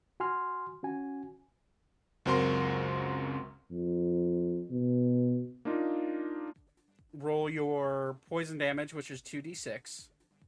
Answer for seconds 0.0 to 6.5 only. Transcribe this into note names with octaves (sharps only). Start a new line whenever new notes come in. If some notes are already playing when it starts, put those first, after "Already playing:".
F#4 G#5 C6 F6
C#4 F#4 G#5
C#2 F#2 C4 F#4 A#4 C6
F2
B2
A#3 D4 D#4 F4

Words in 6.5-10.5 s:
roll your poison damage, which is 2d6,